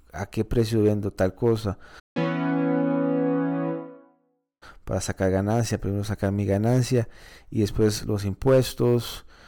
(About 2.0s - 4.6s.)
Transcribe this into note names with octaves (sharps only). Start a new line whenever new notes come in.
E3 B3 C#4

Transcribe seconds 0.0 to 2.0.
a qué precio vendo tal cosa